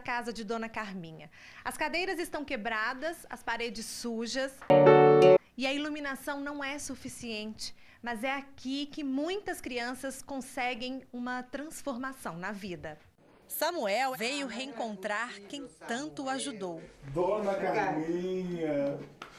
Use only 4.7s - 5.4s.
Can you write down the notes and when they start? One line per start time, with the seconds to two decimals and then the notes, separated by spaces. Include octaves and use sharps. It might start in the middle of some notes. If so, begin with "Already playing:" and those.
Already playing: D3 F#3 A#3
4.86 F#4 A4
5.22 F#3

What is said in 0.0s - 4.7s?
casa de Dona Carminha. As cadeiras estão quebradas, as paredes sujas